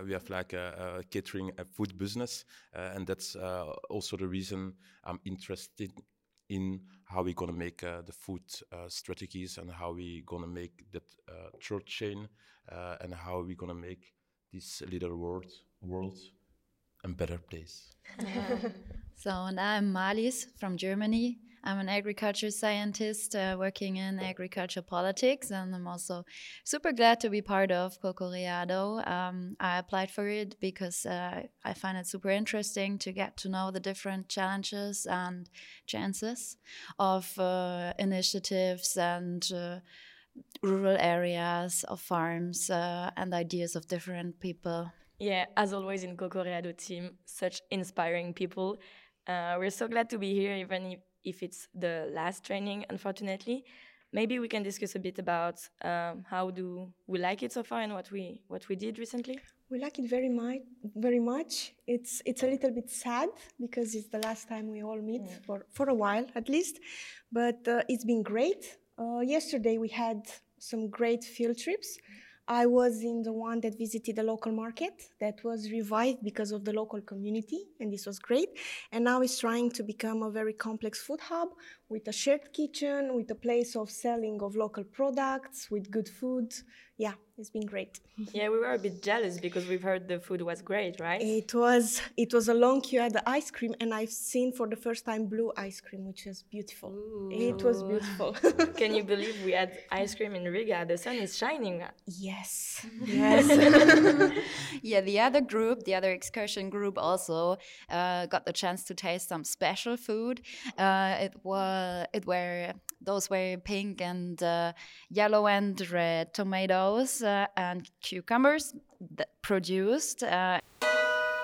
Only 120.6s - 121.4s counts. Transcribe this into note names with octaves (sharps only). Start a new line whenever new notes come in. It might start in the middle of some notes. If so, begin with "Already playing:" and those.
B4 D#5 B5